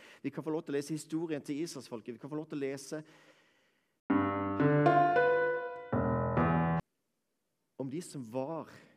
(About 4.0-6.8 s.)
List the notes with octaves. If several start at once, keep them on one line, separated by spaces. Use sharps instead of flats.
G2
D3
F4
B4
E1
E2